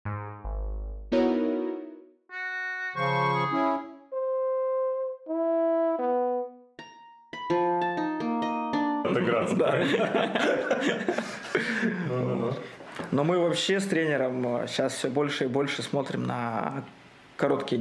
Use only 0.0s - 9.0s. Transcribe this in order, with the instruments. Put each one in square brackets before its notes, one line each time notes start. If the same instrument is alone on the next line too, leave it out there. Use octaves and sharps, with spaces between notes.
[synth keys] G#2
G#1
B3 D#4 E4 F#4 A#4 C#5
[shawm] F#4
[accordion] C#3 F3 C#6 [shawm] C5
[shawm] G#4
[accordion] C#4 E4
[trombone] C5
E4
B3
[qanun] A#5
B5
F3
A5
D#4
A#3
D#5
D4